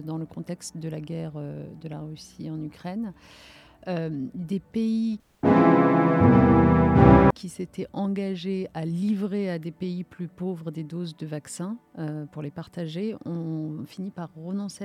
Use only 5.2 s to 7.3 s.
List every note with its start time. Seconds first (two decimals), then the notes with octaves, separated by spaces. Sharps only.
5.43 C#3 E3 F3 G#3 C4
6.19 E2 C3 G3 A#3
6.95 C#2 C3 E3 G3 C#4 G4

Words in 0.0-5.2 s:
dans le contexte de la guerre de la Russie en Ukraine, des pays